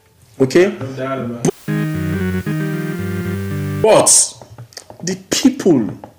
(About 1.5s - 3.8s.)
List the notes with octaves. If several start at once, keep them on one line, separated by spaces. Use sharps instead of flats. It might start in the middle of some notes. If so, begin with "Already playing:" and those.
D#3 G#3
F#2
G3
F#3
F#3
D#3 G#3
G3
F3
G2
G2
D3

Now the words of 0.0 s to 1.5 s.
Okay? No doubt about it.